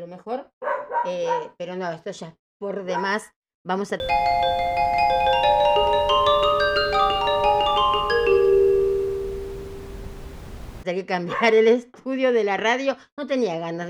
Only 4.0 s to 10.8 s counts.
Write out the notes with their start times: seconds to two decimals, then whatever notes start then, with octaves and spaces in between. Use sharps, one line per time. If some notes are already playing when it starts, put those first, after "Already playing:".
Already playing: C5
4.09 F5 G#5
4.26 F5
4.43 C5
4.59 F5
4.77 F5 G#5
4.93 F5 G#5
5.10 C5
5.20 G#5
5.26 C5
5.33 A#5
5.43 D5 G#5
5.60 D5 A#5
5.76 G#4
5.87 A#5
5.93 D5
6.09 G#4 C6
6.26 D5 D6
6.43 G#4 D#6
6.60 D5 G6
6.76 G#4 F6
6.93 G5 D#6
6.99 D6
7.10 G#4
7.21 A#5
7.27 D5
7.44 G#4 G#5
7.61 G#4
7.66 D6
7.76 G#4 C6
7.94 G#4
8.10 A#4 G#6
8.27 G4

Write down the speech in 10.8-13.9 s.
tener que cambiar el estudio de la radio. No tenía ganas